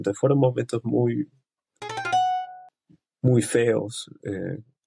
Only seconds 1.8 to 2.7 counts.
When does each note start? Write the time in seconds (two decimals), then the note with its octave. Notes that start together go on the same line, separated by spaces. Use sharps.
1.82 G#4
1.89 A4
1.97 G5
2.05 F4
2.13 F#5